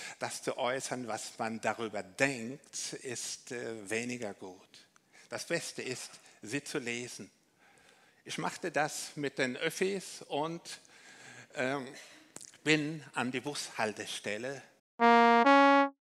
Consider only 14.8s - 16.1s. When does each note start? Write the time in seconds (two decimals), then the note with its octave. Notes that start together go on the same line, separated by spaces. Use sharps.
15.01 A#3
15.45 C#4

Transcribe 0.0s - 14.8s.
das zu äußern, was man darüber denkt, ist äh, weniger gut. Das Beste ist, sie zu lesen. Ich machte das mit den Öffis und ähm, bin an die Bushaltestelle